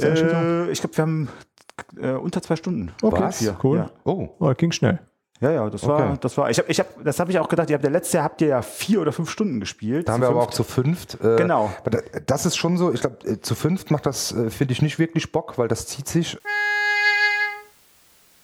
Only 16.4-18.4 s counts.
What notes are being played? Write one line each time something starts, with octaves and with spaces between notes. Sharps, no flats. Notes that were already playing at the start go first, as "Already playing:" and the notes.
G#4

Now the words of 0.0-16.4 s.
Äh, ich glaube, wir haben äh, unter zwei Stunden. okay, was? cool. Ja. Oh, Oh, ging schnell. Ja, ja, das Okay. war, das war, ich habe, ich habe, das habe ich auch gedacht. Ihr habt ja letztes Jahr habt ihr ja vier oder fünf Stunden gespielt. da haben wir aber auch fünft. zu fünft. Äh, Genau. Das ist schon so, ich glaube, äh, zu fünft macht das, äh, finde ich, nicht wirklich Bock, weil das zieht sich.